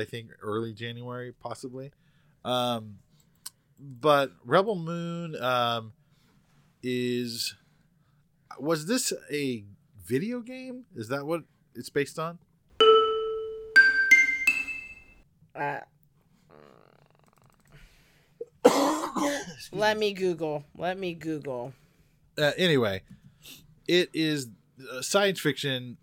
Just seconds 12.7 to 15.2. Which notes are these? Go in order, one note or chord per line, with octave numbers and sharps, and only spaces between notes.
A4
G6
C7
E7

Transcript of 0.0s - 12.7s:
I think early January, possibly. Um, but Rebel Moon um, is was this a video game? Is that what it's based on?